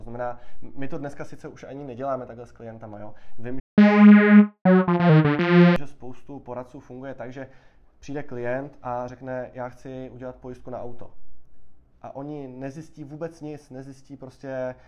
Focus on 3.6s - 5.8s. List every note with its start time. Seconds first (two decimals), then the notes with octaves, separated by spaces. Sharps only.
3.78 G#3
4.65 F#3
4.88 F3
5.00 F3
5.09 D#3
5.25 D3
5.39 F3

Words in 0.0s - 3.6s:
znamená, my to dneska sice už ani neděláme takhle s klientama. Jo. Vím,